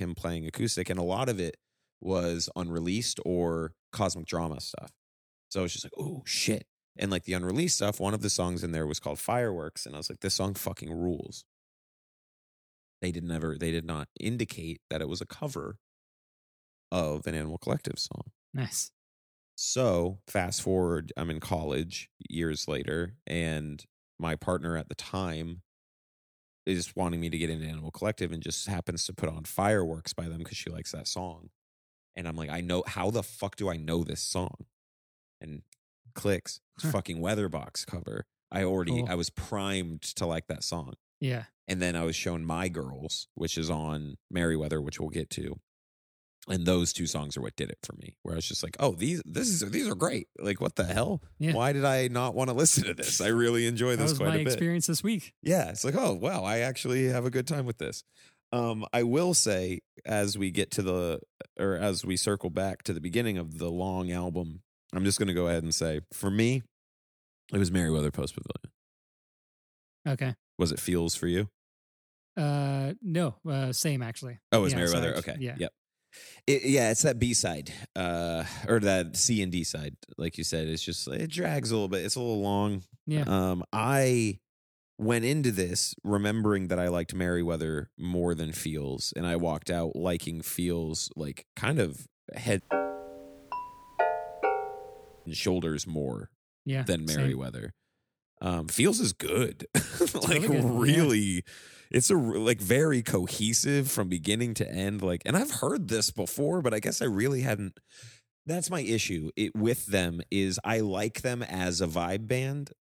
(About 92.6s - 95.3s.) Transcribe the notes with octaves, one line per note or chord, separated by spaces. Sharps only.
C#4 G#4 B4 D5 A#5
B5
A4 A#4 C5 D#5 F5 A5
G#4 A4 B4 C5 G5 A#5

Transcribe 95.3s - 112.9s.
and shoulders more Yeah. than same. Um, Feels is good, like really good, yeah. It's a like very cohesive from beginning to end. Like, and I've heard this before, but I guess I really hadn't. That's my issue it, with them is I like them as a vibe band